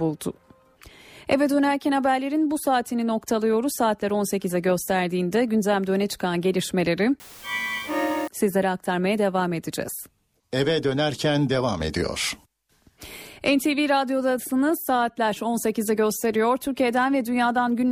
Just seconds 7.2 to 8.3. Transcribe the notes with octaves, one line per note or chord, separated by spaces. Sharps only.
B5 C#6 D6 G6
D4 D#4 F4 C#5 A#5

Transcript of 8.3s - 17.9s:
sizlere aktarmaya devam edeceğiz eve dönerken devam ediyor. NTV Radyo'dasınız. Saatler 18'i gösteriyor. Türkiye'den ve dünyadan günün